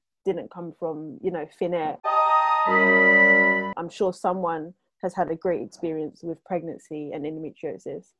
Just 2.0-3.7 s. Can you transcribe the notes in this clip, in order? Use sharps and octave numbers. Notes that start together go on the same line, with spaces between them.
D#5 G5 A5 A#5 D#6
F#2 G3 B5